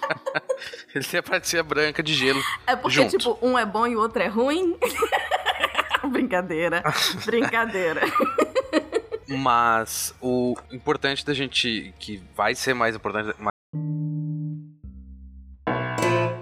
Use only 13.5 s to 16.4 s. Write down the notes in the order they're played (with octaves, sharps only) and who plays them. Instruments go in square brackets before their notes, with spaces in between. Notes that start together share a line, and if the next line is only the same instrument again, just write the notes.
[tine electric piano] D#3 D4
C2
[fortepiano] B1 [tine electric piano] B2 E5
[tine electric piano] A#2 [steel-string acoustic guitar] F3 E4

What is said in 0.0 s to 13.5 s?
ele tem a partezinha branca de gelo. É porque, junto. tipo, um é bom e o outro é ruim? Brincadeira. Brincadeira. Mas o importante da gente, que vai ser mais importante